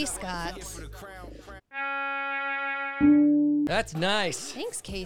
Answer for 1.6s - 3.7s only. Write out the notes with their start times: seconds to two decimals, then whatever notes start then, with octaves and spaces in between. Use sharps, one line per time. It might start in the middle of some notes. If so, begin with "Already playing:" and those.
1.73 C#4
3.01 D4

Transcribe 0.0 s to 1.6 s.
Scott. We here for the crown, crown.